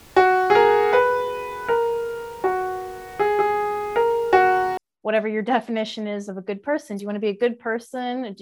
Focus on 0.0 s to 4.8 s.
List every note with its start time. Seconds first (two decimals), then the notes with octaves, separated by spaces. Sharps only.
0.16 F#4
0.50 G#4
0.55 A#4
0.93 B4
1.68 A#4
2.44 F#4
3.19 G#4
3.39 G#4
3.96 A#4
4.33 F#4